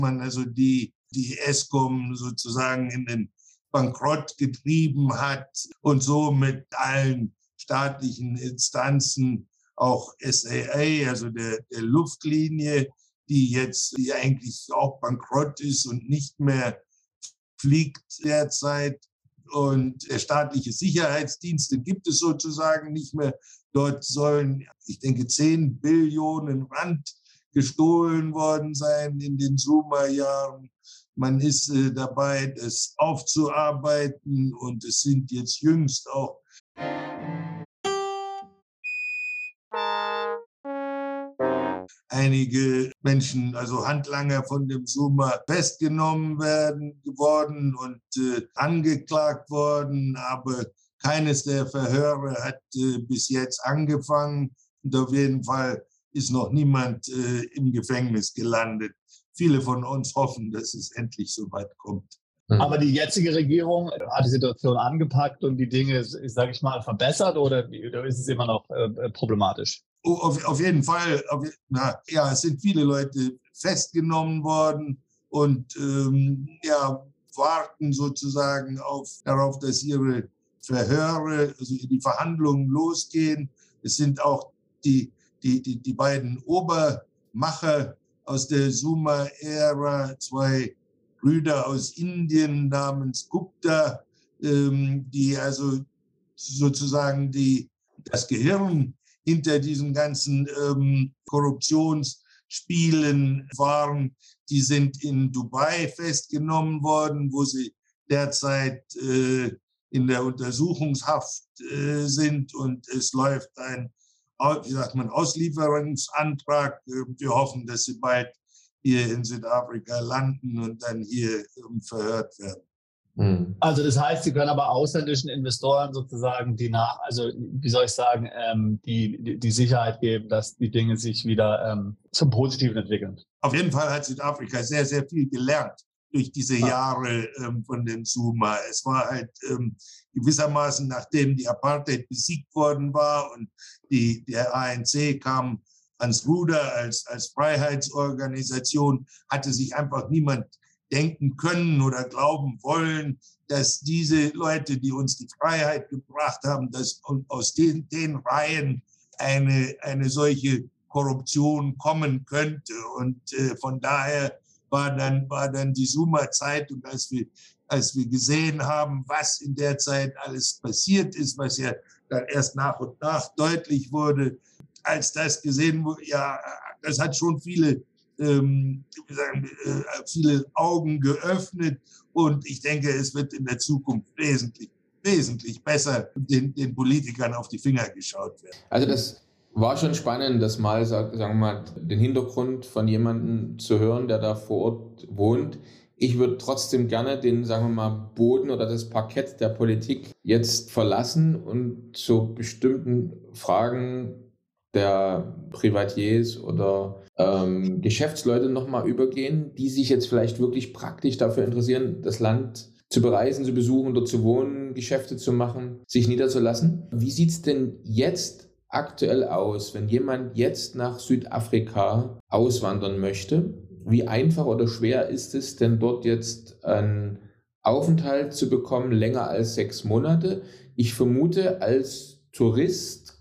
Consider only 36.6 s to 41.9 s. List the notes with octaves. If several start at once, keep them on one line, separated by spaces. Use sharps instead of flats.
D3 C4 D4 D#4 F4
A2 D3 E3
G4
D#7
G#3 A#4 A5
C#4
F#2 C3 D#4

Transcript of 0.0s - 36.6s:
man also die die ESCOM sozusagen in den Bankrott getrieben hat und so mit allen staatlichen Instanzen, auch SAA, also der, der Luftlinie, die jetzt die eigentlich auch bankrott ist und nicht mehr fliegt derzeit. Und staatliche Sicherheitsdienste gibt es sozusagen nicht mehr. Dort sollen, ich denke, 10 Billionen Rand gestohlen worden sein in den Zuma-Jahren. Man ist äh, dabei, das aufzuarbeiten und es sind jetzt jüngst auch